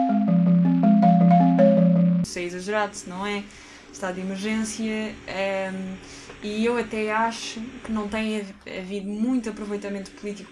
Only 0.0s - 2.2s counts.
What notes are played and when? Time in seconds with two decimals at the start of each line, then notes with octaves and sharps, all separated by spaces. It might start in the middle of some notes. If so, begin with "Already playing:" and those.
Already playing: C4 F5
0.09 G#3
0.28 F3
0.47 F3
0.65 C4
0.83 G#3
1.02 F3 F5
1.21 F3
1.31 F5
1.40 C4
1.58 G#3 C#5
1.77 F3
1.95 F3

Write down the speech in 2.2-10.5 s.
se é exagerado, se não é, estado de emergência. ehm, e eu até acho que não tem hav- havido muito aproveitamento político